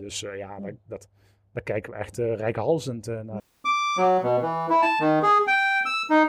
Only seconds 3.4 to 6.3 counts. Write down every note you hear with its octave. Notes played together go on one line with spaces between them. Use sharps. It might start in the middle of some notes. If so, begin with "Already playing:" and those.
D6
F#3
B2
E3
E4
A5
D#3
G#4
G5
E6
D#4